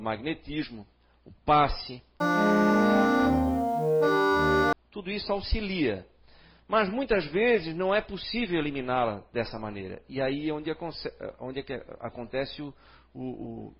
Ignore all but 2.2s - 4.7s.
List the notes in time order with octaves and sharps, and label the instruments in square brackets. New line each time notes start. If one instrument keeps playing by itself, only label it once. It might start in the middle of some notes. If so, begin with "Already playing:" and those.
Already playing: [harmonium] F3 [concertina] D4
[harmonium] G#3
A#2
C4
D#2
A#3
D#3
[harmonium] G3 [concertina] D4
[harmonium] D#2
A#3